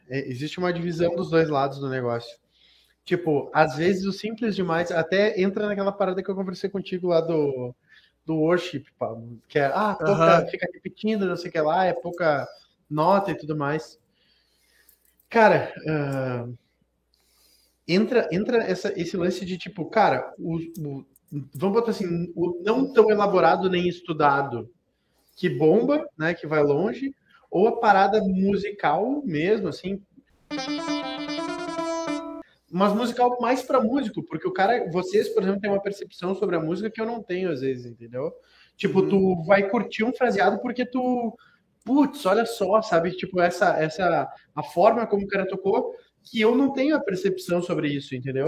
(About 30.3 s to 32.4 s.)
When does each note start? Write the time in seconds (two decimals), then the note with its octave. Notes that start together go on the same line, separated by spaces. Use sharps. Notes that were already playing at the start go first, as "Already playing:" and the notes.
30.51 D4
30.57 C4
30.67 D4
30.78 E4
30.88 D4
31.02 C4
31.18 D4
31.28 D4
31.38 E4
31.48 F4
31.58 F4
31.68 E4
31.78 E4
32.07 D4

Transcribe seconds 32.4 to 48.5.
mas musical mais para músico, porque o cara, vocês, por exemplo, têm uma percepção sobre a música que eu não tenho às vezes, entendeu? Tipo, uhum. tu vai curtir um fraseado porque tu, putz, olha só, sabe? Tipo, essa, essa, a forma como o cara tocou, que eu não tenho a percepção sobre isso, entendeu?